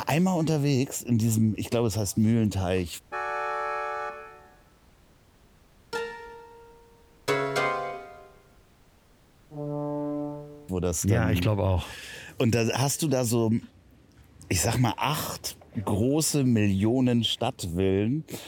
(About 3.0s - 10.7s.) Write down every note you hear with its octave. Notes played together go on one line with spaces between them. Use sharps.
F#4 A4 D5 G#5
A#4 A5 A#5
C#3 F#4 B4 C#5 E5 B5
B3 G4 C5 D#5 F5 F#5
D3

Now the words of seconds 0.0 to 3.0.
einmal unterwegs in diesem, ich glaube, es heißt Mühlenteich,